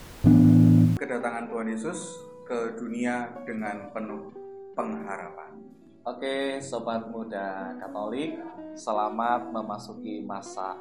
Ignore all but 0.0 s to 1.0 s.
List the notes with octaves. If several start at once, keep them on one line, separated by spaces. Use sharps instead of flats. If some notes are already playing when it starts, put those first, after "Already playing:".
A2 E3 B3 D4